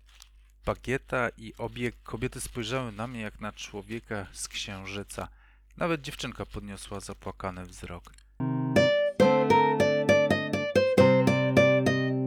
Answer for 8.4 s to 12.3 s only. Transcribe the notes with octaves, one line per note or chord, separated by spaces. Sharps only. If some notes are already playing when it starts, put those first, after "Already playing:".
Already playing: C3 D#3
D5
D3 A3 C4 C5
A#4
D5
D5
D#5
D5
C5
C3 G3 C4 C5
D5
D5
D#5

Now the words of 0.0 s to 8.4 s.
Bagieta i obie kobiety spojrzały na mnie jak na człowieka z księżyca. Nawet dziewczynka podniosła zapłakany wzrok.